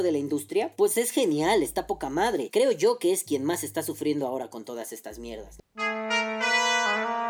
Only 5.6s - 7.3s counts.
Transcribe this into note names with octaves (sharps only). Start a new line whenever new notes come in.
A3 G#4
A#4
A#3 B4
G#3
A3
A#3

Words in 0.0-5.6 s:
de la industria, pues es genial, está poca madre. Creo yo que es quien más está sufriendo ahora con todas estas mierdas,